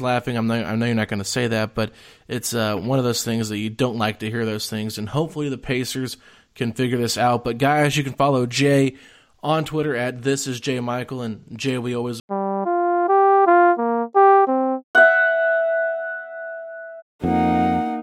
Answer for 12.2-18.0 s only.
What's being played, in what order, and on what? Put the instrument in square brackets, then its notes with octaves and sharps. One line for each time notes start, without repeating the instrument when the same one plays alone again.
[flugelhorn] G3
F4
G4
F4
A#3
G4
C4
[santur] E5 F#5
[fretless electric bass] F2 [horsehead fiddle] A#3 D#4 [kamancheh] F#5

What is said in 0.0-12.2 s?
laughing. I'm not, I know you're not going to say that, but it's uh, one of those things that you don't like to hear those things. And hopefully the Pacers can figure this out. But guys, you can follow Jay on Twitter at this is J Michael. And Jay, we always